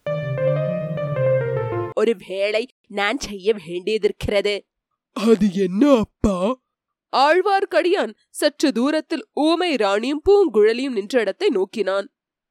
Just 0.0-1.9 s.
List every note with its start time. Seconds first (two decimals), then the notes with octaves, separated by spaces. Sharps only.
0.06 D#3 D5
0.23 C3
0.38 D3 C5
0.47 D5
0.56 D#5
0.67 F3
0.81 D#3
0.96 D3 D5
1.07 D5
1.12 C3 C5
1.26 C5
1.41 C3 A#4
1.56 A#2 A4
1.72 A2 F4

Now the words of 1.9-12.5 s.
ஒரு வேளை நான் செய்ய வேண்டியதிருக்கிறது. அது என்ன அப்பா? ஆழ்வார்க்கடியான் சற்று தூரத்தில் ஊமை ராணியும் பூங்குழலியும் நின்ற இடத்தை நோக்கினான்.